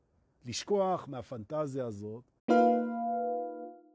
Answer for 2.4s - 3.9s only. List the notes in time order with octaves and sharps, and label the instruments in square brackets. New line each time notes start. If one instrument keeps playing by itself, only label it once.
[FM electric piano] A#3 D#4 F4 B4 F5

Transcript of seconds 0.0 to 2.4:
לשכוח מהפנטזיה הזאת,